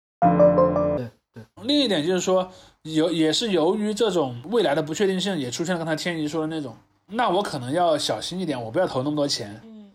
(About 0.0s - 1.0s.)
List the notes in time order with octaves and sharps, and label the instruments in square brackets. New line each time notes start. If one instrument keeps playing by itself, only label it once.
[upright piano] F1 F2 D3 [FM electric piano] F5
[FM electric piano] D5
C5
D5